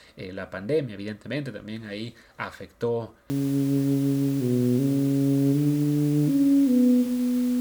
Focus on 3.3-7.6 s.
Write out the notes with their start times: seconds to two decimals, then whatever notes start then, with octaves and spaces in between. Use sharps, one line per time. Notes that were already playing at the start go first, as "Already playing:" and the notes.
Already playing: C#3
4.41 B2
4.79 C#3
5.54 D3
6.29 C#4
6.67 B3
7.05 B3